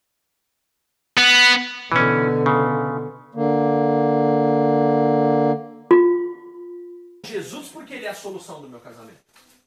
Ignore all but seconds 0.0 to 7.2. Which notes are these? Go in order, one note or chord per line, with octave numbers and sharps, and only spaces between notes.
B3
B2 D3 E3 C#4
C#3
D3 A#3
F4